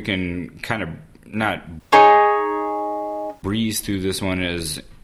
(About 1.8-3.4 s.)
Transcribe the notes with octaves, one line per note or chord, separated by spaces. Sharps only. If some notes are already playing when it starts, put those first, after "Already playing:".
D#4 G#4 C#5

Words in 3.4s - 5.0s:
breeze through this one as